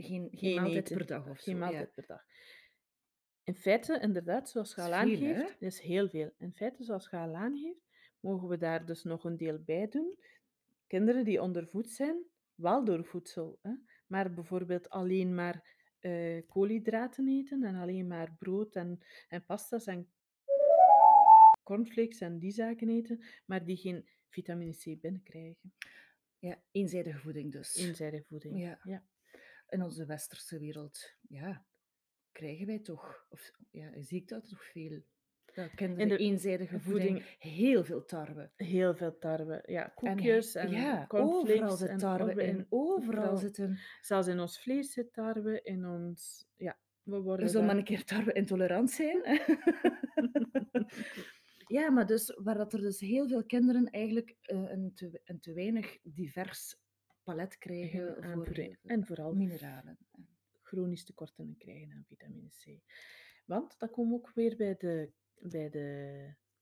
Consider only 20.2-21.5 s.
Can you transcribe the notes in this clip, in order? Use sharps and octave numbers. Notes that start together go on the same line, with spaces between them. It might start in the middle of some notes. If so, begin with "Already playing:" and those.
C#5
D5
E5
F#5
G#5
A5
G#5
A5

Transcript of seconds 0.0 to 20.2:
geen, geen, maaltijd eten. per dag of Geen zo. maaltijd ja. per dag. In feite, inderdaad, zoals je al aangeeft, dat is heel veel. In feite, zoals je al aangeeft, mogen we daar dus nog een deel bij doen. Kinderen die ondervoed zijn, wel door voedsel, hè? maar bijvoorbeeld alleen maar eh, koolhydraten eten en alleen maar brood en, en pasta's en